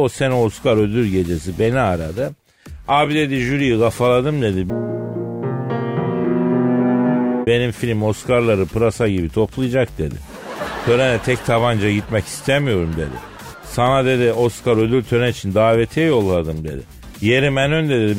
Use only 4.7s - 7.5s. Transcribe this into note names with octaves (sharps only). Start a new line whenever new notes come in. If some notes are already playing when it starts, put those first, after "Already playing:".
Already playing: A#2 G#3
F3
A#2 F3
C3
A#3
F2 B2
F3
C3
G3
D#3
B3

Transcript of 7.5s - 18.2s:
Benim film Oscar'ları pırasa gibi toplayacak dedi. Törene tek tabanca gitmek istemiyorum dedi. Sana dedi Oscar ödül töreni için davetiye yolladım dedi. Yerim en önde dedi.